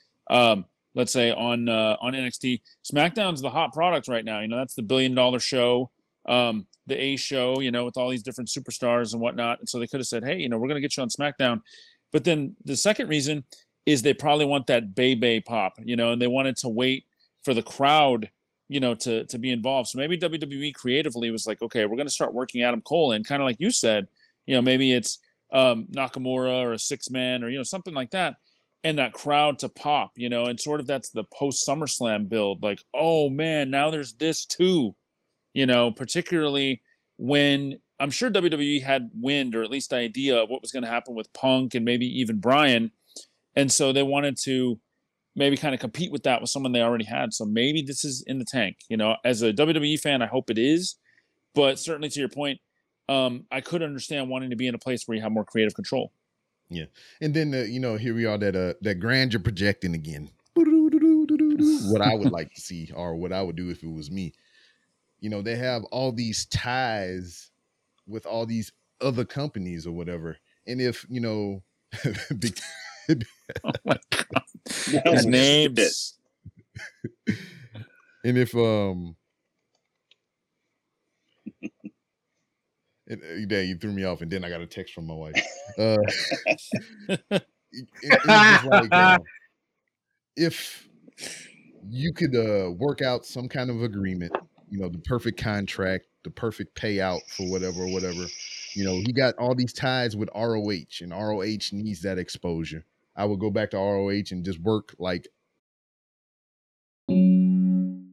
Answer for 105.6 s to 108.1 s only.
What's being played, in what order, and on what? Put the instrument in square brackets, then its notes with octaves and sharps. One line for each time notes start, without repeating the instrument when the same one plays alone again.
[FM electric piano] F#3 C#4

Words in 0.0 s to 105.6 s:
Um, let's say on uh, on NXT. SmackDown's the hot product right now. You know, that's the billion dollar show, um, the A show. You know, with all these different superstars and whatnot. And so they could have said, hey, you know, we're going to get you on SmackDown. But then the second reason is they probably want that Bay Bay pop. You know, and they wanted to wait for the crowd. You know, to to be involved. So maybe WWE creatively was like, okay, we're going to start working Adam Cole in, kind of like you said. You know, maybe it's um, Nakamura or a six man or you know something like that and that crowd to pop, you know, and sort of that's the post SummerSlam build. Like, oh man, now there's this too, you know, particularly when I'm sure WWE had wind or at least idea of what was going to happen with Punk and maybe even Brian. And so they wanted to maybe kind of compete with that with someone they already had. So maybe this is in the tank, you know, as a WWE fan, I hope it is. But certainly to your point, um, I could understand wanting to be in a place where you have more creative control. Yeah, and then uh, you know, here we are that uh that grandeur projecting again. What I would like to see, or what I would do if it was me. You know, they have all these ties with all these other companies or whatever. And if you know, big- Oh my God. His names. and if um and, uh, you threw me off, and then I got a text from my wife. Uh, it- it- like, uh, if you could uh, work out some kind of agreement, you know, the perfect contract, the perfect payout for whatever, or whatever. You know, he got all these ties with ROH, and ROH needs that exposure. I would go back to ROH and just work like